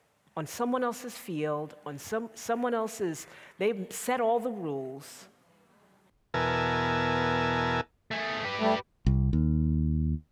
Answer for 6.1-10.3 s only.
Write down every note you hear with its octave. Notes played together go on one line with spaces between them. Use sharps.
E2 B2 A#4 E5 G#5 A5
A3 G#4
G4 B4
G3 A3
C2
D#2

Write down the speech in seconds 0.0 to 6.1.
on someone else's field, on some, someone else's, they set all the rules.